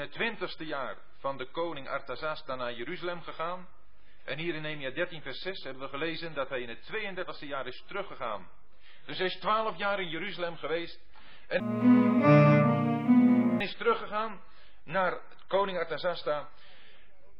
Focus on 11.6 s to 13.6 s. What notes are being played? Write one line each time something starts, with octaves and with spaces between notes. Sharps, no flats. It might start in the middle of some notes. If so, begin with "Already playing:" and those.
Already playing: A#2 G#3
B3
D3 D4
A#3
A#2 F3 G#3 B3